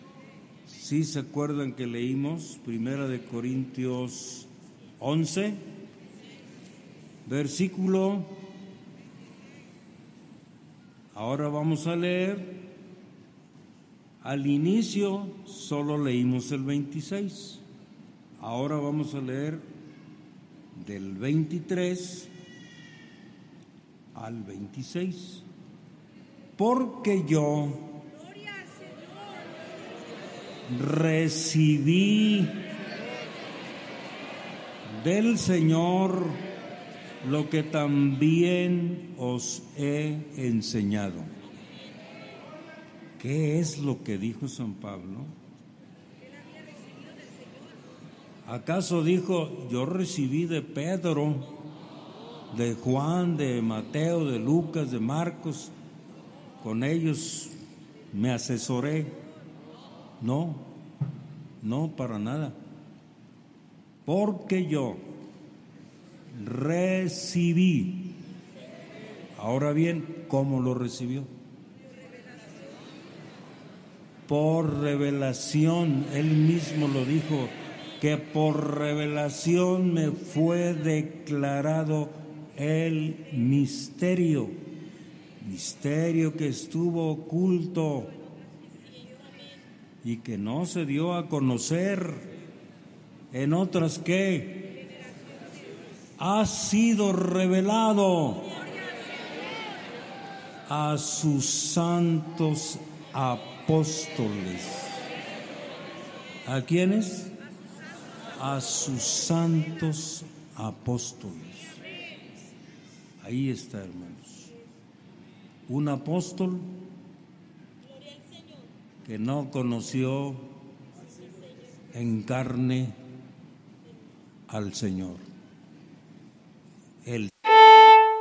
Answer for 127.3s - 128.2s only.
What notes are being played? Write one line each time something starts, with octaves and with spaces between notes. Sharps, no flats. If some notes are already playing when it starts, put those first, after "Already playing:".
A4